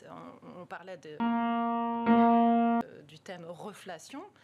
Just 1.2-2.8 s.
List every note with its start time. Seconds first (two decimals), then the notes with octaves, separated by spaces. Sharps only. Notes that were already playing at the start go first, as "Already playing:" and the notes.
Already playing: A#3
2.06 A#3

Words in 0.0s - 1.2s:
on, parlait